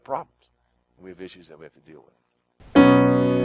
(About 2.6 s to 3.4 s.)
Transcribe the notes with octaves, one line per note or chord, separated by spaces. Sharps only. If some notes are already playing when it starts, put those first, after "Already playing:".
B2 F#3 B3 C#4